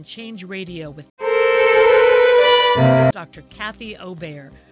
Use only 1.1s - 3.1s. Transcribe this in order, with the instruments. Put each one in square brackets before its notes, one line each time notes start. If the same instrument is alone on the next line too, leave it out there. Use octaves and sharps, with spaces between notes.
[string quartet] A4 A#4 C5
[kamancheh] B4
[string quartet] D5 B5
C3 A#3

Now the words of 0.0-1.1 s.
Change Radio with